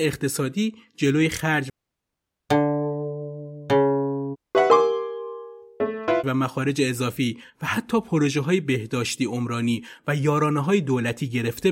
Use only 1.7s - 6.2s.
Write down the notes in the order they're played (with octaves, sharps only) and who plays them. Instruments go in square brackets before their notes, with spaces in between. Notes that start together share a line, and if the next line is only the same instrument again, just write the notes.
[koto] D3
C#3
[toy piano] G4 [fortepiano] B4 E5 F#5
[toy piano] A#4 [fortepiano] G#5 C6 D6
[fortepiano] A3
E4 F4 B4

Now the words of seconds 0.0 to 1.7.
اقتصادی جلوی خرج